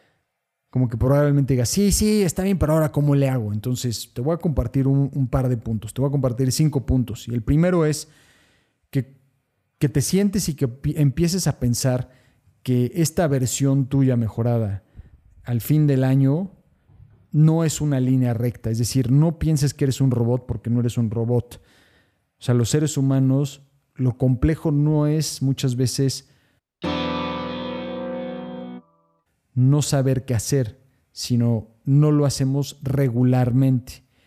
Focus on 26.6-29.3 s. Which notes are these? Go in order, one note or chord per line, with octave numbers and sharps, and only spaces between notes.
E2 E3 F#3 B3 D4 C5